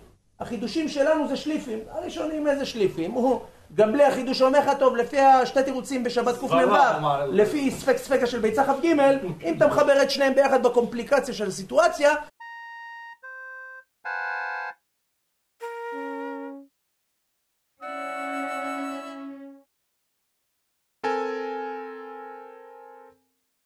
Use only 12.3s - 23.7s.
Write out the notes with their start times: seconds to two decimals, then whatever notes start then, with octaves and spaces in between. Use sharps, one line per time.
12.40 A#5
13.23 C5
14.05 B4 C5 F5 F#5 G#5 A5
15.61 A#4
15.94 C#4
17.82 C#4 E4 D5 F#5 E6
21.03 C4 A4 A#4 G#5